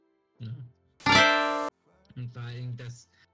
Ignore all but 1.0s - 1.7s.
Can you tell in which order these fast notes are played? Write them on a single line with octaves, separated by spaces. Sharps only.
D4 A#4 D5 E5 C5